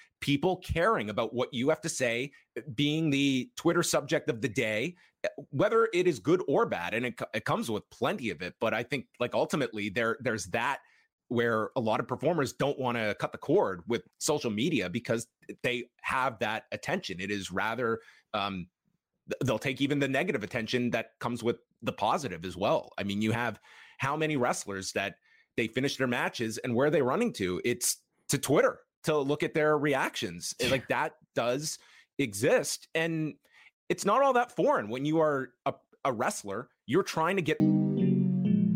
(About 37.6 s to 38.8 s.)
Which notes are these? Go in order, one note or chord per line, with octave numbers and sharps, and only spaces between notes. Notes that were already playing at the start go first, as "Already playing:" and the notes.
Already playing: D3 G3 B3 D#4 G4
C#3 F#3 A#3
A#2 F3 G#3